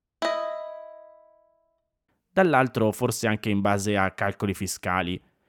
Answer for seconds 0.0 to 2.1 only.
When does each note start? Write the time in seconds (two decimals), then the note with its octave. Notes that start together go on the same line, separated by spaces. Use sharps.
0.22 E4 D#5